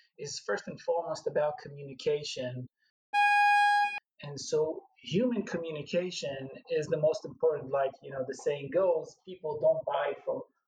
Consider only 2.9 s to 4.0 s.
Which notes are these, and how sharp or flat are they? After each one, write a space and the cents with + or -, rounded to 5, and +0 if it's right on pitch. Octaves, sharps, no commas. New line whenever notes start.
G#5 -20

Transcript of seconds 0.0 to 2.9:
is first and foremost about communication.